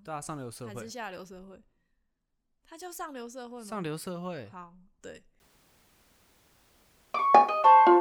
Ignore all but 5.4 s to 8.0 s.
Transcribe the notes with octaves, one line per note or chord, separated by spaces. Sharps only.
C#6 D6
G#5
D#5
C5 A5 C#6
F4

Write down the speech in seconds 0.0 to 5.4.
对啊，上流社会还是下流社会？他叫上流社会吗？上流社会。好，对，